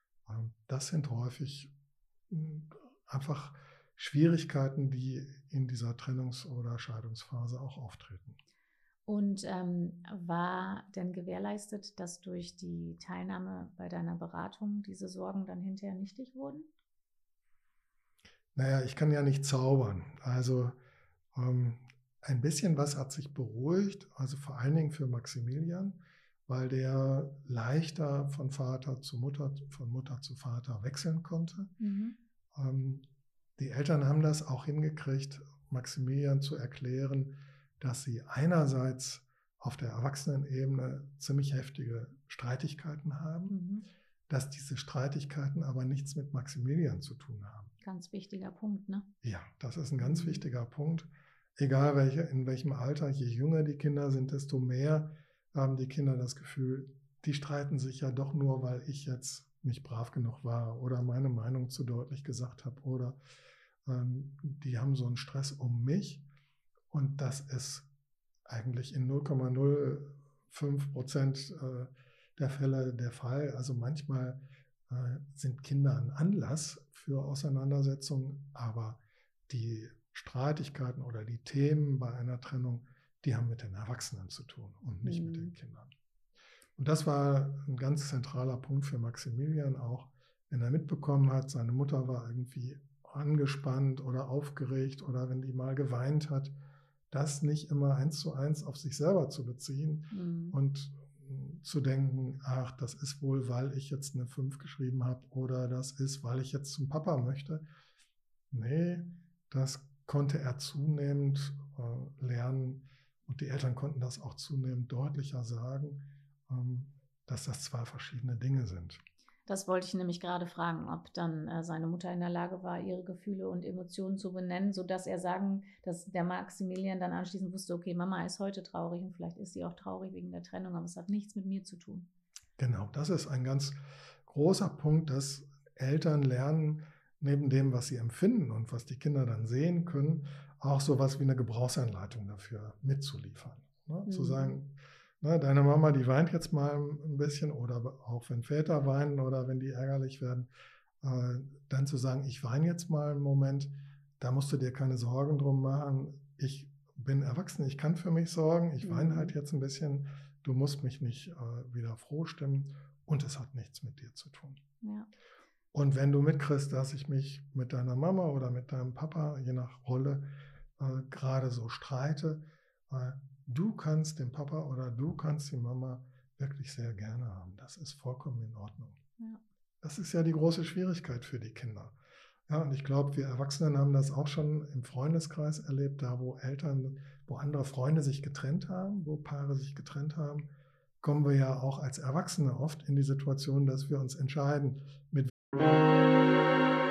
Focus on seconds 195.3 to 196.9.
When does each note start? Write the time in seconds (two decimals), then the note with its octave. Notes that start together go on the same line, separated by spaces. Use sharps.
195.53 C#3
195.59 D#3 C4 F#4 A#4 C#5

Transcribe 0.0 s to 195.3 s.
Ähm, Das sind häufig mh, einfach Schwierigkeiten, die in dieser Trennungs- oder Scheidungsphase auch auftreten. Und ähm, war denn gewährleistet, dass durch die Teilnahme bei deiner Beratung diese Sorgen dann hinterher nichtig wurden? Naja, ich kann ja nicht zaubern. Also ähm, ein bisschen was hat sich beruhigt, also vor allen Dingen für Maximilian, weil der leichter von Vater zu Mutter, von Mutter zu Vater wechseln konnte. Mhm. Ähm, die Eltern haben das auch hingekriegt, Maximilian zu erklären, dass sie einerseits auf der Erwachsenenebene ziemlich heftige Streitigkeiten haben, Mhm. dass diese Streitigkeiten aber nichts mit Maximilian zu tun haben. Ganz wichtiger Punkt, ne? Ja, das ist ein ganz wichtiger Punkt. Egal welche, in welchem Alter, je jünger die Kinder sind, desto mehr haben die Kinder das Gefühl, die streiten sich ja doch nur, weil ich jetzt nicht brav genug war oder meine Meinung zu deutlich gesagt habe oder ähm, die haben so einen Stress um mich und das ist eigentlich in 0,05 Prozent äh, der Fälle der Fall. Also manchmal äh, sind Kinder ein Anlass für Auseinandersetzungen, aber die Streitigkeiten oder die Themen bei einer Trennung, die haben mit den Erwachsenen zu tun und nicht mit Mhm. den Kindern. Und das war ein ganz zentraler Punkt für Maximilian auch, wenn er mitbekommen hat, seine Mutter war irgendwie angespannt oder aufgeregt oder wenn die mal geweint hat, das nicht immer eins zu eins auf sich selber zu beziehen, Mhm. und zu denken, ach, das ist wohl, weil ich jetzt eine 5 geschrieben habe oder das ist, weil ich jetzt zum Papa möchte. Nee, das konnte er zunehmend äh, lernen und die Eltern konnten das auch zunehmend deutlicher sagen, dass das zwei verschiedene Dinge sind. Das wollte ich nämlich gerade fragen, ob dann äh, seine Mutter in der Lage war, ihre Gefühle und Emotionen zu benennen, sodass er sagen, dass der Maximilian dann anschließend wusste, okay, Mama ist heute traurig und vielleicht ist sie auch traurig wegen der Trennung, aber es hat nichts mit mir zu tun. Genau, das ist ein ganz großer Punkt, dass Eltern lernen, neben dem, was sie empfinden und was die Kinder dann sehen können, auch sowas wie eine Gebrauchsanleitung dafür mitzuliefern. Ne? Zu Mhm. sagen, ne, deine Mama, die weint jetzt mal ein bisschen oder auch wenn Väter weinen oder wenn die ärgerlich werden, äh, dann zu sagen, ich weine jetzt mal einen Moment, da musst du dir keine Sorgen drum machen. Ich bin erwachsen, ich kann für mich sorgen, ich weine Mhm. halt jetzt ein bisschen, du musst mich nicht äh, wieder froh stimmen und es hat nichts mit dir zu tun. Ja. Und wenn du mitkriegst, dass ich mich mit deiner Mama oder mit deinem Papa, je nach Rolle, äh, gerade so streite, äh, du kannst den Papa oder du kannst die Mama wirklich sehr gerne haben. Das ist vollkommen in Ordnung. Ja. Das ist ja die große Schwierigkeit für die Kinder. Ja, und ich glaube, wir Erwachsenen haben das auch schon im Freundeskreis erlebt, da wo Eltern, wo andere Freunde sich getrennt haben, wo Paare sich getrennt haben, kommen wir ja auch als Erwachsene oft in die Situation, dass wir uns entscheiden, mit